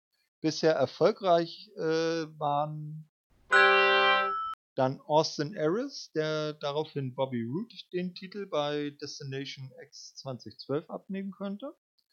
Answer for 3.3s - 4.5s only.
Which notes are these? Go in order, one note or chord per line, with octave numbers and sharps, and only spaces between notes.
G3 G4 C5 E6 F#6 G#6